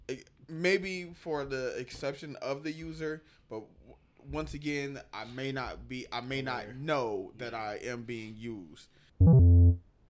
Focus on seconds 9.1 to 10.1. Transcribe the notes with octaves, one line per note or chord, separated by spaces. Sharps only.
F#2
E3
C3
F2